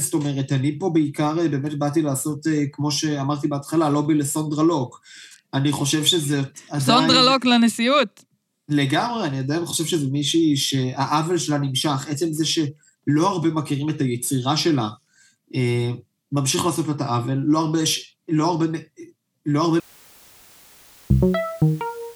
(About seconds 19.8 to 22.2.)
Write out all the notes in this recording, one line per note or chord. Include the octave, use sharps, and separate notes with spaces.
C2
F#3
E5
D#3
A#4